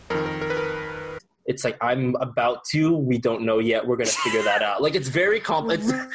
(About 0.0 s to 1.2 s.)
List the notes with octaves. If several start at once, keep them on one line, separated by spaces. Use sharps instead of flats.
F2 D#3 A#4
A#4
A#4
B4
A#4